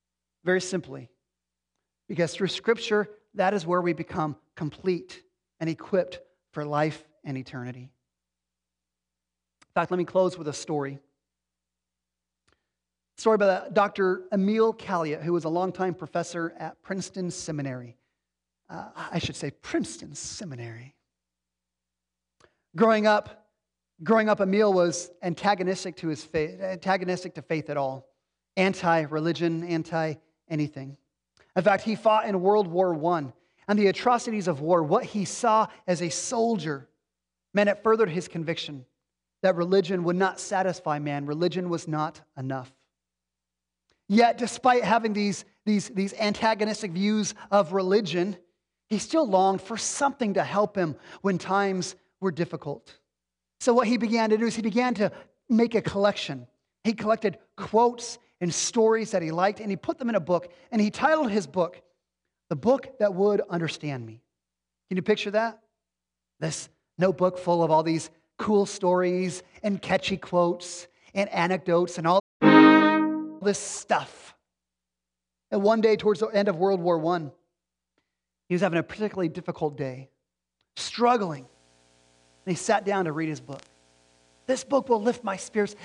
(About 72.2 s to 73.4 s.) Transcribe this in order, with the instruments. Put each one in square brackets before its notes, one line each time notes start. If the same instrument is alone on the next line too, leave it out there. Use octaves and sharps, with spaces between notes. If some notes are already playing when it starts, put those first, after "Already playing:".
[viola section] D#3 G#3 C4 D#4